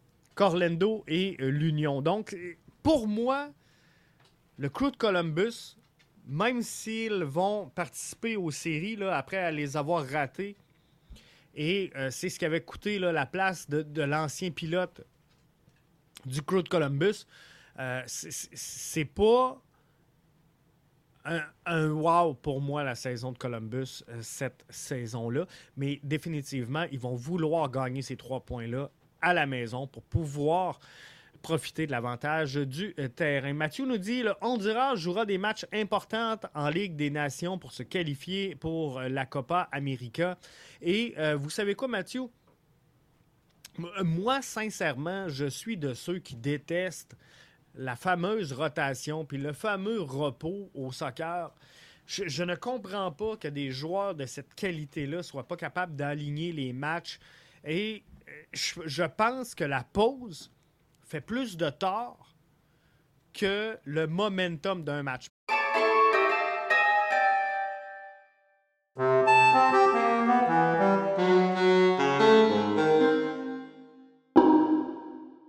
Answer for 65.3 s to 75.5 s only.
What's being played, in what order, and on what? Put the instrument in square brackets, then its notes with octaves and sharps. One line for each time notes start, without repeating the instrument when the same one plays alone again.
[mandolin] C#5 F5 A5 D6
E4 A4 C6 C#6
G4 D#5 E6
F5 A5
D#5 G#5 E6
D5 G5
[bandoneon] C3
A5
C4
G4
A#3
B3
E3
G3
[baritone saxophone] F#3
F#3
C#3
A3
G#2
D#3
C4
[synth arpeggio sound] C4 D#4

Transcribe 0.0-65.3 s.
qu'Orlando et euh, l'Union. Donc, pour moi, le crew de Columbus, même s'ils vont participer aux séries là, après les avoir ratées, et euh, c'est ce qui avait coûté la place de l'ancien pilote du crew de Columbus, euh, c'est pas un, wow pour moi la saison de Columbus euh, cette saison-là, mais définitivement, ils vont vouloir gagner ces trois points-là à la maison pour pouvoir profiter de l'avantage du euh, terrain. Mathieu nous dit le Honduras jouera des matchs importants en Ligue des Nations pour se qualifier pour la Copa América. Et vous savez quoi, Mathieu? Moi, sincèrement, je suis de ceux qui détestent la fameuse rotation puis le fameux repos au soccer. Je, ne comprends pas que des joueurs de cette qualité-là soient pas capables d'aligner les matchs. Et euh, je, pense que la pause fait plus de tort que le momentum d'un match.